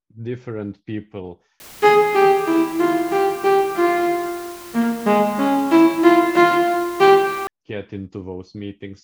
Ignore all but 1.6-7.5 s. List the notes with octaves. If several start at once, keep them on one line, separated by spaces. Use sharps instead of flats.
G#4
G4
E4
F4
G4
G4
F4
A#3
G#3
C#4
E4
F4
F4
G4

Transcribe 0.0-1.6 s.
different people